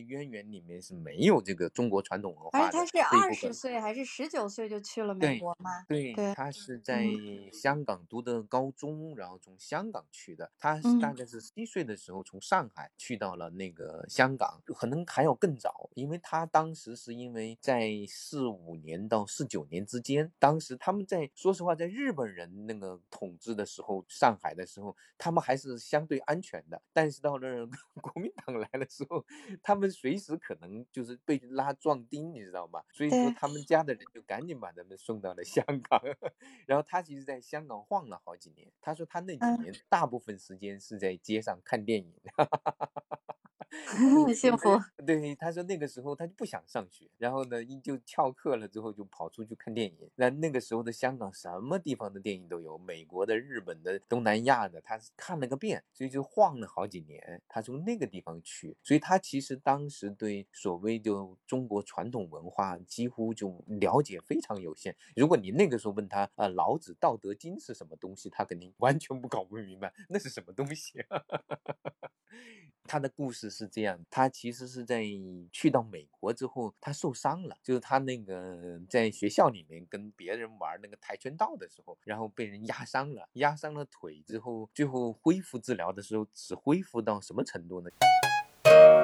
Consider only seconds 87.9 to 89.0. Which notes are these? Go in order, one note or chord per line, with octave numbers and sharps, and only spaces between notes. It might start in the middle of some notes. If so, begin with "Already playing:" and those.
F#5
G#5
D#3 F#3 A#3 D#5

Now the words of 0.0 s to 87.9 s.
渊源里面是没有这个中国传统文化的。他是二十岁还是十九岁就去了美国吗？对，对他是在香港读的高中，然后从香港去的。他是嗯大概是七岁的时候从上海去到了那个香港，可能还要更早，因为他当时是因为在四五年到四九年之间，当时他们在说实话，在日本人那个统治的时候，上海的时候，他们还是相对安全的。但是到了国民党来的时候，他们随时可能就是被拉壮丁，你知道吗？所以说他们家的人就赶紧把他们送到了香港。然后他其实在香港晃了好几年，他说他那几嗯年大部分时间是在街上看电影。很幸福。对，他说那个时候他就不想上学，然后呢，一就翘课了之后就跑出去看电影。那那个时候的香港什么地方的电影都有，美国的、日本的、东南亚的，他看了个遍，所以就晃了好几年。他从那个地方去，所以他其实当时对所谓就中国传统文化几乎就了解非常有限。如果你那个时候问他，呃，老子《道德经》是什么东西，他肯定完全不搞不明白那是什么东西。他的故事是这样，他其实是在去到美国之后，他受伤了，就是他那个在学校里面跟别人玩那个跆拳道的时候，然后被人压伤了，压伤了腿之后，最后恢复治疗的时候，只恢复到什么程度呢？